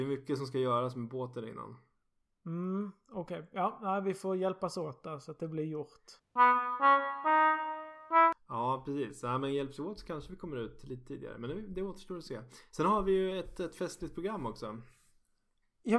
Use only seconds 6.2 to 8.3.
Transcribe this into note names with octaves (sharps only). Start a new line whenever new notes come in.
B3
C#4
D#4
E4